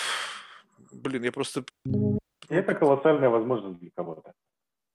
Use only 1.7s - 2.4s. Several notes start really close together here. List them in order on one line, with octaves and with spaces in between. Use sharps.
C3 G#2 G#3